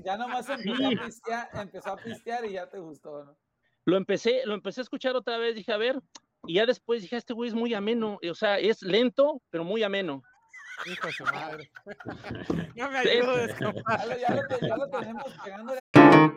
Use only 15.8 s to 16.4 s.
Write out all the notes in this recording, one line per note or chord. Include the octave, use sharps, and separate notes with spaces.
D3 E3 G#3 C#4 F4 A4
D#3